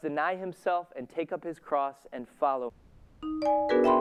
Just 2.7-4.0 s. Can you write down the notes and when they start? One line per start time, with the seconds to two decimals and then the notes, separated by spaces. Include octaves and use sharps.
3.23 D#4
3.42 D5 G#5
3.69 B3 D4 F#4 G#4 A#4 B4
3.84 E5 G5 B5 C6